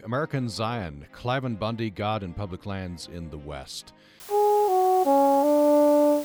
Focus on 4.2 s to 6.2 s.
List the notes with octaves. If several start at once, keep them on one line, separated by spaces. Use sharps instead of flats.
G#4
F#4
C#4
D4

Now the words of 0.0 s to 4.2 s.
American Zion Cliven Bundy, God and Public Lands in the West.